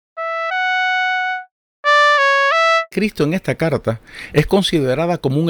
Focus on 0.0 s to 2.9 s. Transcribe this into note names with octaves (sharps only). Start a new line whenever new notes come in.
E5
F#5
D5
C#5
E5